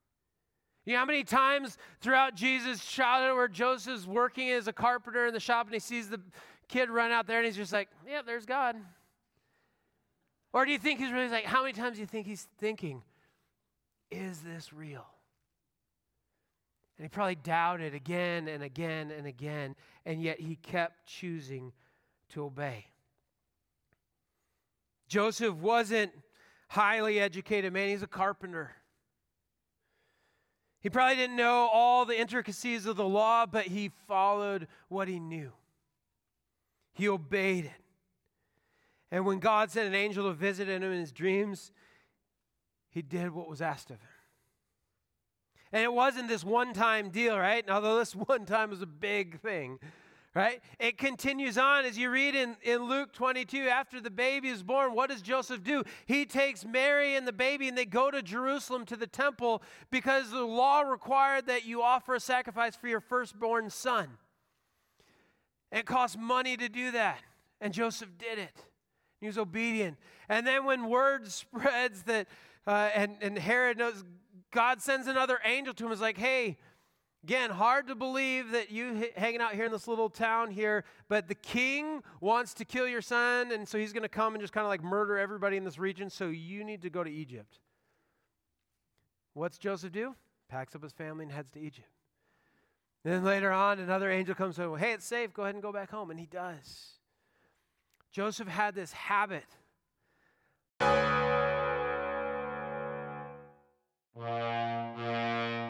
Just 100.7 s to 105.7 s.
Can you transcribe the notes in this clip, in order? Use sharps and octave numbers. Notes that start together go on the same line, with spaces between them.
D2 B4 C#5 G#5 D#6
A#2
A#2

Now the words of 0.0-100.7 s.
You know how many times throughout Jesus' childhood where Joseph's working as a carpenter in the shop and he sees the kid run out there and he's just like, yeah, there's God. Or do you think he's really like, how many times do you think he's thinking, is this real? And he probably doubted again and again and again, and yet he kept choosing to obey. Joseph wasn't highly educated man, he's a carpenter. He probably didn't know all the intricacies of the law, but he followed what he knew. He obeyed it. And when God sent an angel to visit him in his dreams, he did what was asked of him. And it wasn't this one time deal, right? Although this one time was a big thing, right? It continues on as you read in, in Luke 22 after the baby is born, what does Joseph do? He takes Mary and the baby and they go to Jerusalem to the temple because the law required that you offer a sacrifice for your firstborn son. It cost money to do that, and Joseph did it. He was obedient. And then when word spreads that, uh, and, and Herod knows God sends another angel to him. Is like, hey, again, hard to believe that you hanging out here in this little town here, but the king wants to kill your son, and so he's going to come and just kind of like murder everybody in this region. So you need to go to Egypt. What's Joseph do? Packs up his family and heads to Egypt. And then later on, another angel comes him. Hey, it's safe. Go ahead and go back home, and he does. Joseph had this habit